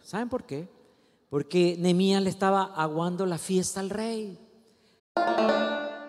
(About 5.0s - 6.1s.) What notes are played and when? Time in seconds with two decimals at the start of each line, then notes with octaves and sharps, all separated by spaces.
5.17 F4
5.27 A#3
5.38 A3
5.49 D4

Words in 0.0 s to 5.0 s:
¿Saben por qué? Porque Nehemías le estaba aguando la fiesta al rey.